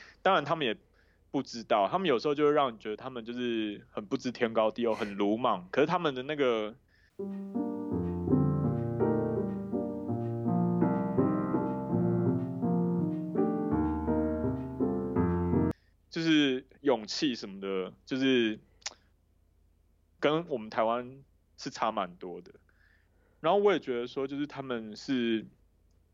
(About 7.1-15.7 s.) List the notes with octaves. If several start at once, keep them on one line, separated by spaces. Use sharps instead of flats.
G3
A#3 D4
F2
D3 G3 C4
A#2
A3 D#4 G4 A#4
G3
A#3 D4 G4 D5
A#2
F3 A#3
C2
C3 D#3 G3 C4
C2
A#2 F3
C3
F3 A#3
D#3
A3 D4 G4
D#2
D#3 A#3 D#4 A#4
C3
G3 C4 F4 A4
F2
C3 D#3 A#3